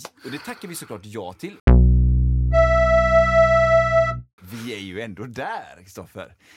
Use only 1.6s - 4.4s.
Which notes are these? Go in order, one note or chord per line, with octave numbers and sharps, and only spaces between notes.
B1
E5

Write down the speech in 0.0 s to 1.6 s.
och det tackar vi såklart ja till.